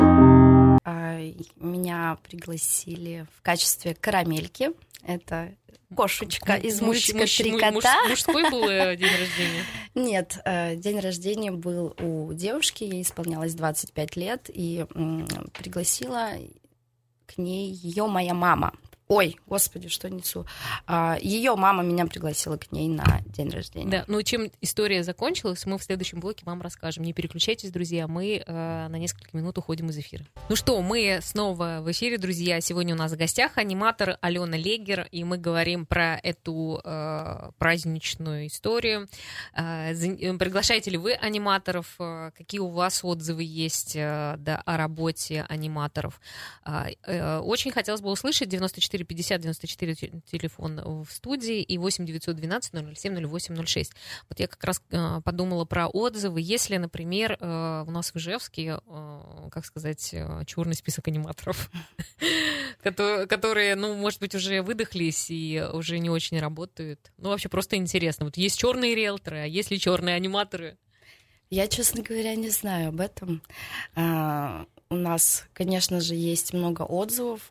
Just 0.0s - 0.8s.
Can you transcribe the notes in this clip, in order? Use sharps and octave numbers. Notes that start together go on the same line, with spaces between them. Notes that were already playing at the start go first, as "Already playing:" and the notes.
Already playing: F2 D#4
C3